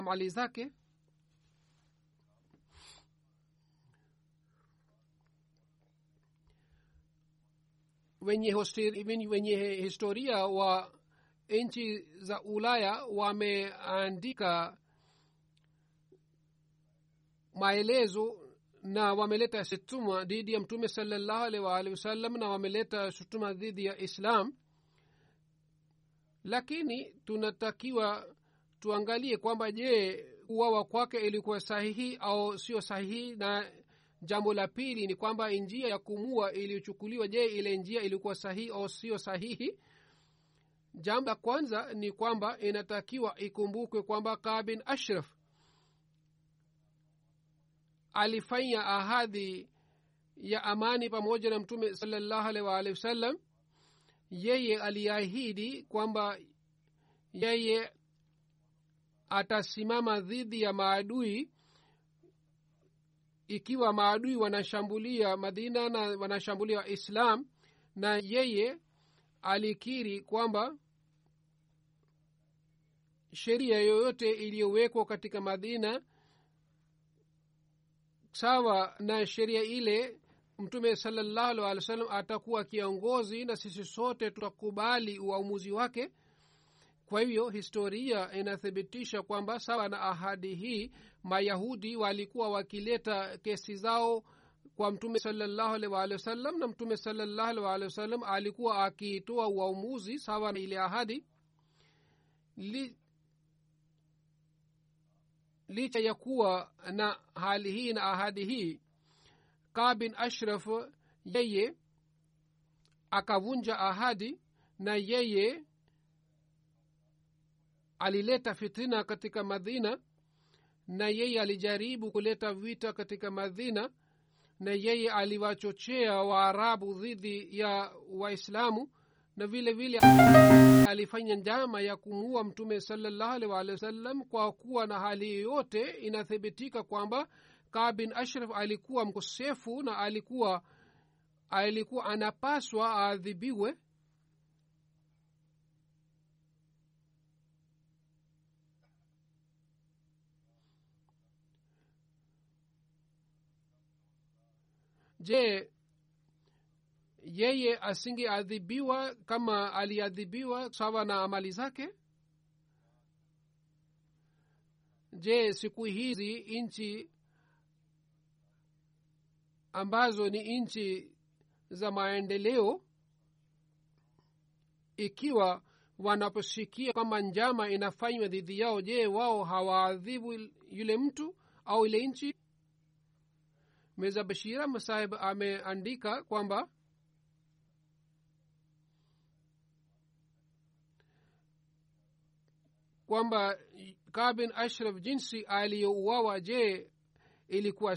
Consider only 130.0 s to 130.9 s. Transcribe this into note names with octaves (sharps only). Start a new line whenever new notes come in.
C3 G5
F5
C3
D#5
C3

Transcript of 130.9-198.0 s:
alifanya njama ya kumuua mtume salallahu alih wa sallam kwa kuwa na hali yoyote inathibitika kwamba kabin ashraf alikuwa mkosefu na alikuwa alikuwa anapaswa aadhibiwe. Je yeye asingeadhibiwa kama aliadhibiwa sawa na amali zake? Je siku hizi nchi ambazo ni nchi za maendeleo ikiwa wanaposikia kwamba njama inafanywa dhidi yao je wao hawaadhibu yule mtu au ile nchi meza bashira masahib ameandika kwamba kwamba kabin ashraf jinsi aliyouawa je ilikuwa